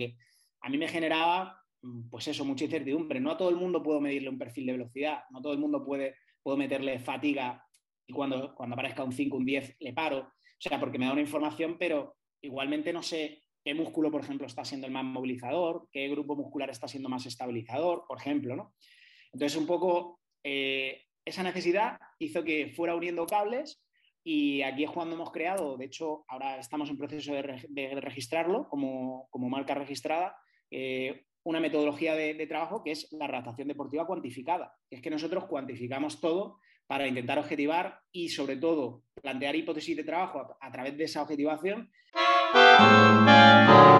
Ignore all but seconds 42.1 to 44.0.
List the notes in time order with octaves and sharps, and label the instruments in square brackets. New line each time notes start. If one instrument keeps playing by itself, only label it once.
[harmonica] E4 F4 C#5
[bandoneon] B3 G4 B4 [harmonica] A4 F5 G5
[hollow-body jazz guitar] A2 G#3 [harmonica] C5 C#5 [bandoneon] E6
[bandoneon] C#4 D5 [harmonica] F5 G5 G#5
[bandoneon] A#2 D3 F#3 [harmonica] G4 G#4 D#5